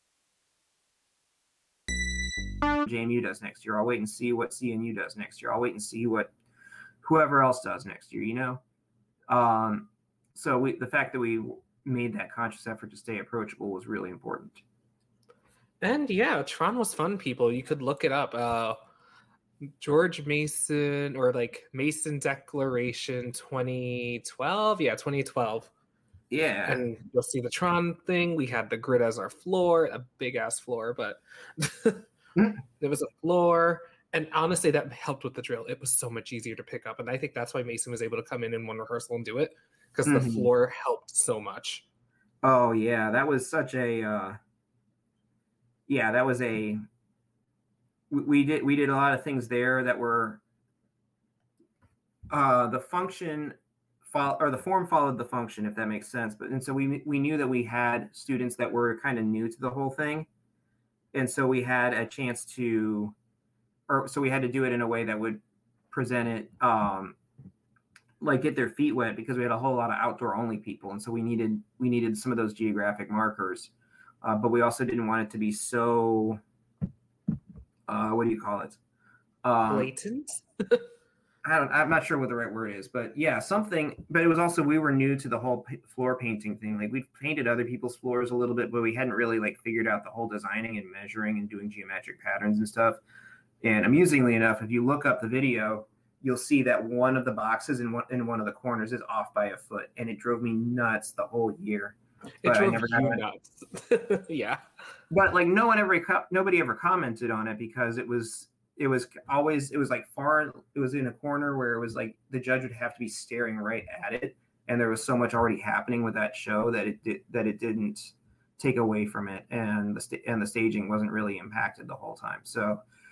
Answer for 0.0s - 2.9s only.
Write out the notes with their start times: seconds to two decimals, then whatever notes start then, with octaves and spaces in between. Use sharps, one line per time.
1.88 B1 B6
2.37 G1
2.62 D4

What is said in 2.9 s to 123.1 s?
JMU does next year. I'll wait and see what CNU does next year. I'll wait and see what whoever else does next year." You know. Um, so we the fact that we made that conscious effort to stay approachable was really important. And yeah, Tron was fun. People, you could look it up. Uh, George Mason or like Mason Declaration 2012. Yeah, 2012. Yeah. And you'll see the Tron thing. We had the grid as our floor, a big ass floor, but there was a floor. And honestly, that helped with the drill. It was so much easier to pick up. And I think that's why Mason was able to come in in one rehearsal and do it because mm-hmm. the floor helped so much. Oh, yeah. That was such a, uh, yeah, that was a we, did we did a lot of things there that were uh, the function follow, or the form followed the function, if that makes sense. But and so we we knew that we had students that were kind of new to the whole thing, and so we had a chance to, or so we had to do it in a way that would present it um, like get their feet wet because we had a whole lot of outdoor only people, and so we needed we needed some of those geographic markers, uh, but we also didn't want it to be so uh, what do you call it? Um, Blatant. I don't. I'm not sure what the right word is, but yeah, something. But it was also we were new to the whole p- floor painting thing. Like we've painted other people's floors a little bit, but we hadn't really like figured out the whole designing and measuring and doing geometric patterns and stuff. And amusingly enough, if you look up the video, you'll see that one of the boxes in one in one of the corners is off by a foot, and it drove me nuts the whole year. It drove you nuts. yeah. But like no one ever, nobody ever commented on it because it was, it was always, it was like far, it was in a corner where it was like the judge would have to be staring right at it, and there was so much already happening with that show that it did that it didn't take away from it, and the st- and the staging wasn't really impacted the whole time. So,